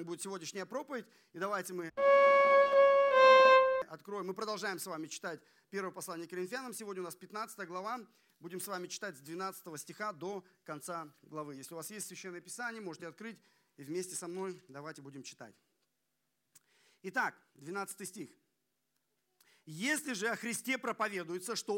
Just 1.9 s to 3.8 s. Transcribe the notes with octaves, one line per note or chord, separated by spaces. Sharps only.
C#5
C#5
C5